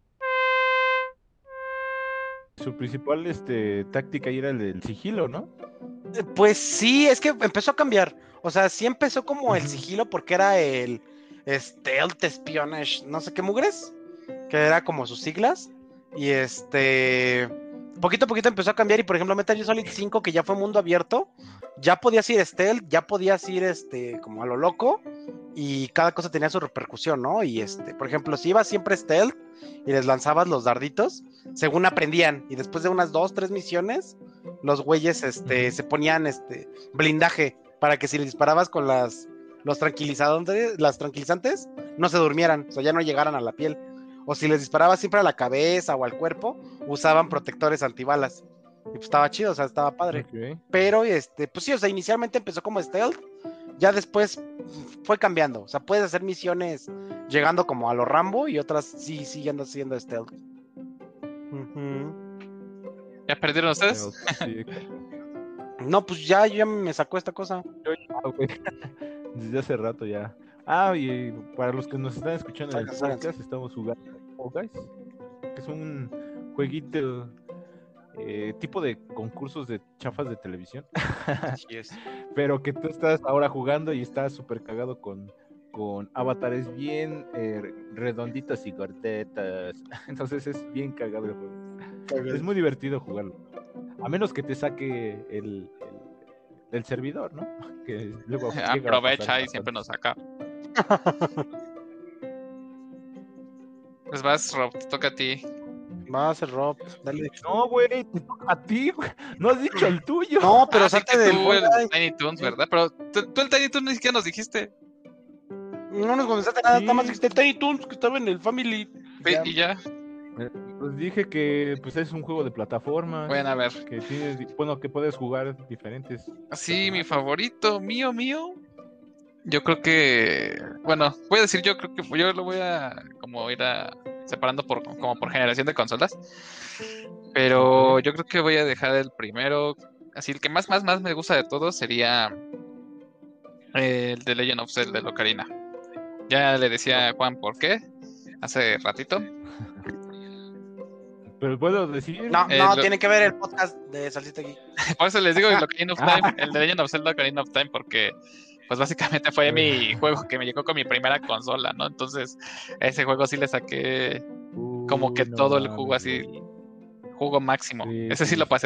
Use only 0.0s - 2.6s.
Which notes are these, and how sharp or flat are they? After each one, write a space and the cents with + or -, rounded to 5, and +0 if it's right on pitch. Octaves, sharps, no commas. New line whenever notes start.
C5 -20
C5 +15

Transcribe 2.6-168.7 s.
su principal este, táctica era el del sigilo, ¿no? Pues sí, es que empezó a cambiar. O sea, sí empezó como el sigilo porque era el Stealth Espionage, no sé qué mugres, que era como sus siglas. Y este, poquito a poquito empezó a cambiar. Y por ejemplo, Metal Gear Solid 5, que ya fue mundo abierto, ya podías ir stealth, ya podías ir este, como a lo loco. Y cada cosa tenía su repercusión, ¿no? Y este, por ejemplo, si ibas siempre stealth y les lanzabas los darditos, según aprendían. Y después de unas dos, tres misiones, los güeyes este, se ponían este blindaje para que si le disparabas con las los tranquilizadores, las tranquilizantes no se durmieran, o sea, ya no llegaran a la piel. O si les disparaba siempre a la cabeza o al cuerpo, usaban protectores antibalas. Y pues estaba chido, o sea, estaba padre. Pero, este, pues sí, o sea, inicialmente empezó como stealth, ya después fue cambiando. O sea, puedes hacer misiones llegando como a lo Rambo y otras sí siguiendo siendo stealth. ¿Ya perdieron ustedes? Sí, No, pues ya, ya me sacó esta cosa. yo ya, güey. Desde hace rato ya. Ah, y para los que nos están escuchando en el podcast, estamos jugando Fall Guys, que es un jueguito eh, tipo de concursos de chafas de televisión, Así es. pero que tú estás ahora jugando y estás súper cagado con, con avatares bien eh, redonditas y cortetas. Entonces es bien cagado el juego. Es muy divertido jugarlo. A menos que te saque el, el, el servidor, ¿no? Que luego Aprovecha y siempre nos saca. Pues vas, Rob, te toca a ti. Va a ser Rob, dale. No, güey, te toca a ti, güey. No has dicho el tuyo. No, pero Ah, salte del tú el. Tiny Toons, ¿verdad? Pero tú, tú el Tiny Toons ni siquiera nos dijiste. No nos comenzaste nada, Sí. nada más dijiste Tiny Toons que estaba en el Family. Sí, Ya. Y ya. Pues dije que pues es un juego de plataforma. Bueno, a ver. Que tienes, bueno, que puedes jugar diferentes. Sí, mi favorito, mío, mío. Yo creo que, bueno, voy a decir, yo creo que yo lo voy a como ir a separando por como por generación de consolas. Pero yo creo que voy a dejar el primero, así el que más más más me gusta de todos sería el de Legend of Zelda de Ocarina. Ya le decía a Juan por qué hace ratito. Pero puedo decir. No, Eh, no, lo- tiene que ver el podcast de Salsita aquí. Por eso les digo el Ocarina of Time, el de Legend of Zelda Ocarina of Time, porque pues básicamente fue mi juego que me llegó con mi primera consola, ¿no? Entonces, ese juego sí le saqué como que no todo el jugo así, jugo máximo. Sí, ese sí, lo pasé